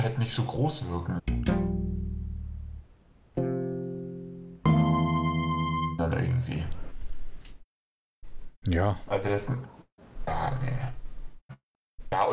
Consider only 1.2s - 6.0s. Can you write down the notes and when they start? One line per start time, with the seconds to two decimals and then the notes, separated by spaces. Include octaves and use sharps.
1.27 A#1
1.46 D1 F3 G3
3.37 C3 F3
4.65 E2 D#3 A3 F5 C6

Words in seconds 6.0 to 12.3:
dann irgendwie. Ja. Also das. Ja, nee. Ja,